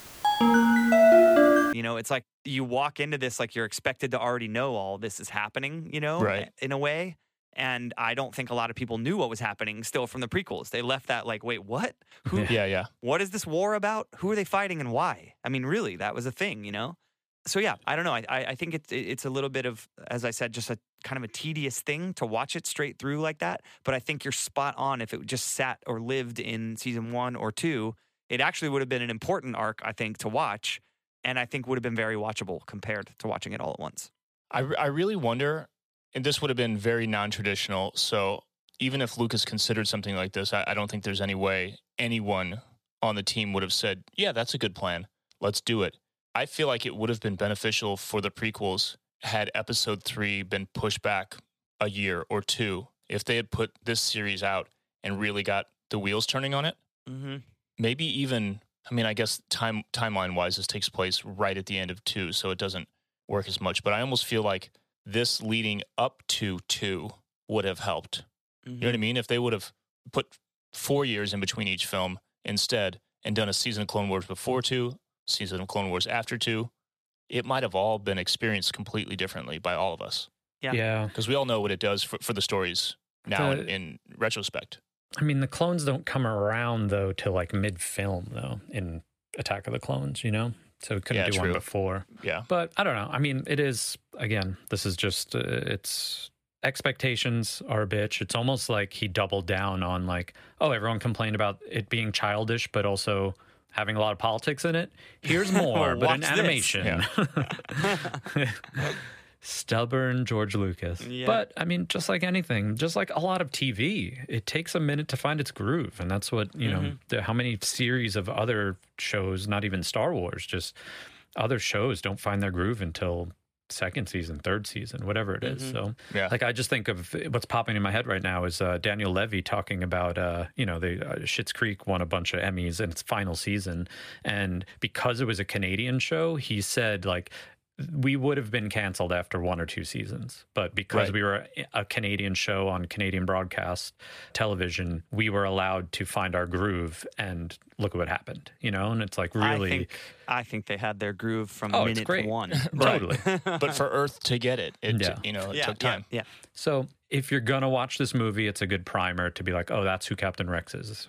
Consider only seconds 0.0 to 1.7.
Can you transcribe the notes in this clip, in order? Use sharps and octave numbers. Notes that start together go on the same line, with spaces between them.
G#5
A#3
F#6
B6
E5
F4
D4
G6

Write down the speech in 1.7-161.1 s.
you know it's like you walk into this like you're expected to already know all this is happening you know Right. in a way and i don't think a lot of people knew what was happening still from the prequels they left that like wait what who Yeah. Yeah, what is this war about who are they fighting and why i mean really that was a thing you know so yeah, I don't know. I I I think it's it's a little bit of, as I said, just a kind of a tedious thing to watch it straight through like that. But I think you're spot on. If it just sat or lived in season one or two, it actually would have been an important arc, I think, to watch, and I think would have been very watchable compared to watching it all at once. I, I really wonder, and this would have been very non traditional. So even if Lucas considered something like this, I, I don't think there's any way anyone on the team would have said, yeah, that's a good plan. Let's do it. I feel like it would have been beneficial for the prequels had episode three been pushed back a year or two. If they had put this series out and really got the wheels turning on it, Mm-hmm. maybe even I mean, I guess time timeline wise, this takes place right at the end of two, so it doesn't work as much. But I almost feel like this leading up to two would have helped. You know what I mm-hmm. mean? If they would have put four years in between each film instead and done a season of Clone Wars before two, season of Clone Wars after two, it might have all been experienced completely differently by all of us. Yeah. yeah. Because we all know what it does for, for the stories now The- in, in retrospect. I mean, the clones don't come around though till like mid film though in Attack of the Clones, you know. So we couldn't Yeah, do one before. Yeah. But I don't know. I mean, it is again. This is just uh, it's expectations are a bitch. It's almost like he doubled down on like, oh, everyone complained about it being childish, but also having a lot of politics in it. Here's more, but in animation. this. animation. Stubborn George Lucas. Yeah. But I mean, just like anything, just like a lot of TV, it takes a minute to find its groove. And that's what, you know, the, how many series of other shows, not even Star Wars, just other shows don't find their groove until second season, third season, whatever it is. So, Yeah. like, I just think of what's popping in my head right now is uh, Daniel Levy talking about, uh, you know, the uh, Schitt's Creek won a bunch of Emmys in its final season, and because it was a Canadian show, he said like. We would have been canceled after one or two seasons, but because Right. we were a Canadian show on Canadian broadcast television, we were allowed to find our groove and look at what happened, you know? And it's like really I think I think they had their groove from Oh, minute great. one. totally. but for Earth to get it, it Yeah. you know it yeah, took time. Yeah, So if you're gonna watch this movie, it's a good primer to be like, oh, that's who Captain Rex is.